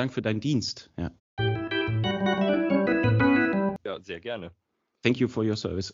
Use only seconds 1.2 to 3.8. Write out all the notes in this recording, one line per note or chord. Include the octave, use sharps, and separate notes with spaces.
A2 G4 G5
E4
E4 G4 G5
A2
G3 F#4 F#5
G3
F#4 F#5
G3 E5
D4 D5
E4
G3 C#4 C#5
B3 E4 B4
A2 B3 B4
B3 C#4 B4
E4
G3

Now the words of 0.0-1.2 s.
Dank für deinen Dienst. Ja.